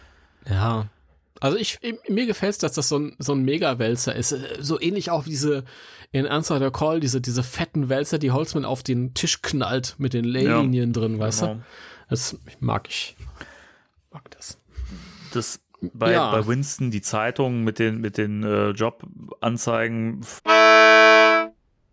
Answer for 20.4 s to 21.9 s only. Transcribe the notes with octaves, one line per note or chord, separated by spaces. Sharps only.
A3 E4